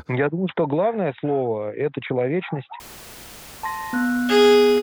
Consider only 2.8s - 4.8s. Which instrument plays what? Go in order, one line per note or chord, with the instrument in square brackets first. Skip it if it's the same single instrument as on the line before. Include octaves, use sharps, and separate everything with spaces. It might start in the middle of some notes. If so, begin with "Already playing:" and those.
[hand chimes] A5 C6 A#6
B3 F#6
[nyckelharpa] G#4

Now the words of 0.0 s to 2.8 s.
Я думаю, что главное слово— это человечность.